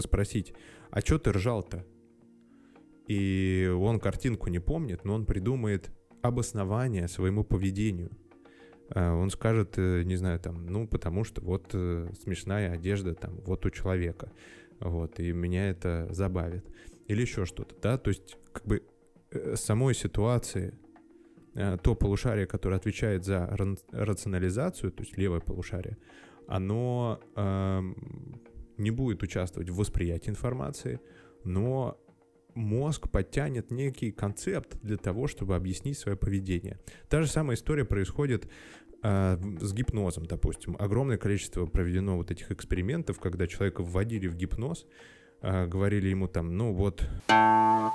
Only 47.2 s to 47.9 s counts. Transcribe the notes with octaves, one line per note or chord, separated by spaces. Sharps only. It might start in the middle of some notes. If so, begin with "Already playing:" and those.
A2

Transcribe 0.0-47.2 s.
спросить, а что ты ржал-то? И он картинку не помнит, но он придумает обоснование своему поведению. А, он скажет, э, не знаю, там, ну, потому что вот э, смешная одежда там вот у человека. Вот, и меня это забавит. Или еще что-то, да, то есть, как бы, самой ситуации Э, то полушарие, которое отвечает за рационализацию, то есть левое полушарие, оно э, не будет участвовать в восприятии информации, но мозг подтянет некий концепт для того, чтобы объяснить свое поведение. Та же самая история происходит э, с гипнозом, допустим. Огромное количество проведено вот этих экспериментов, когда человека вводили в гипноз, э, говорили ему там, ну вот,